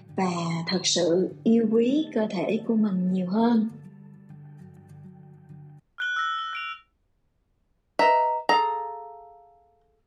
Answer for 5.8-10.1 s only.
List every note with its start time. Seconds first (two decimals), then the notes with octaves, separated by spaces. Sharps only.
5.98 F6 F#6 G7
6.16 E6 A#6
6.39 G7
6.53 F#6 D7 F7
7.99 B4 D#5 E5 A#5
8.49 G#4 A4 F5 A#5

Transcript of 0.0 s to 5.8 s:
và thật sự yêu quý cơ thể của mình nhiều hơn.